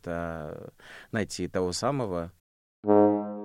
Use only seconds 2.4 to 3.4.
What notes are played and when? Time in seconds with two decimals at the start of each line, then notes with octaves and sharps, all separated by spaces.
2.87 G#2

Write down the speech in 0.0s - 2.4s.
о найти того самого